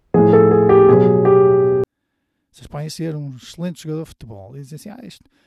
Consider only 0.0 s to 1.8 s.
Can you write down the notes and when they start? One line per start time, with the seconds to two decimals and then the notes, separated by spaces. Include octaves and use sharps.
0.14 A2 F3 G#4
0.33 A4
0.51 G#4
0.69 G4
0.88 B2 F#3 G#4
1.25 G4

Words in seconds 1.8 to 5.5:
vocês podem ser um excelente jogador de futebol e dizem assim: ah, este